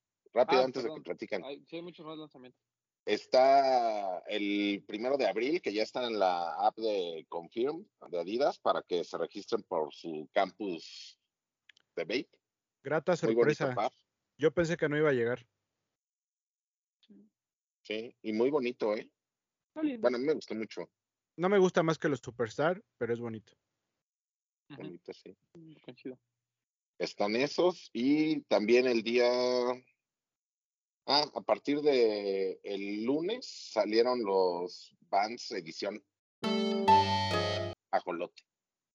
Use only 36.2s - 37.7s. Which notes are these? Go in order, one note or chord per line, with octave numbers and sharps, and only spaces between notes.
G3 A3 A4 E5
G2 C#5 E5 A5
F3 G#4 D#5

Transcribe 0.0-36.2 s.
Rápido, Ah, antes de que platican. Sí, hay muchos más lanzamientos. Está el primero de abril, que ya está en la app de Confirm de Adidas para que se registren por su campus Vape. Grata sorpresa. Yo pensé que no iba a llegar. Sí, y muy bonito, ¿eh? Bueno, a mí me gustó mucho. No me gusta más que los Superstar, pero es bonito. Bonito, sí. coincido. Están esos y también el día... Ah, a partir de el lunes salieron los Vans edición